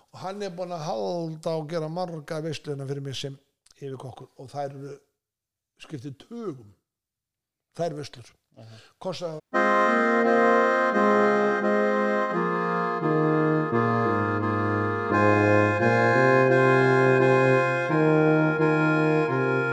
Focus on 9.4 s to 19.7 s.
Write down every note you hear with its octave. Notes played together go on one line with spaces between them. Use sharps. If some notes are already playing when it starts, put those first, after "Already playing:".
G#3 C4 F4 C5 D#5
A#3
C4 F4 C5 D#5
G#3 C4 F4 C5 D#5
G#3 C4 F4 C5 D#5
F3 A#3 F4 G#4
D#3 A#3 F4 G#4
A#2 A#3 F4 G#4
G#2
A#3 F4 G#4
G#2 F4 C5 G#5
A#2 F4 C5 G#5
C3
F4 C5 G#5
F4 C5 G#5
D#3 F4 A#4 G#5
D#3 F4 A#4 G#5
C3 F4 A#4 G#5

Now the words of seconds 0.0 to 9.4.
og hann er búin að halda og gera marga veisluna fyrir mig sem yfirkokkur. Og þær eru skiptið tugum. Þær veislur. Kostar